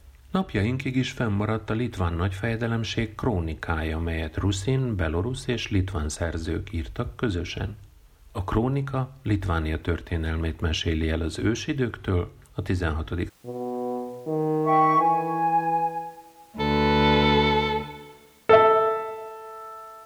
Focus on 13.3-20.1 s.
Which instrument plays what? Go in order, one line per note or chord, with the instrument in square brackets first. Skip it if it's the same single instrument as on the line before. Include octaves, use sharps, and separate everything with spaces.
[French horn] B2
D#3
[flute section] E5 G5 C#6
[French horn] E3 [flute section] G#5
[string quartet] D2 B4 [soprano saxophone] A4
[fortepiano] A4 E5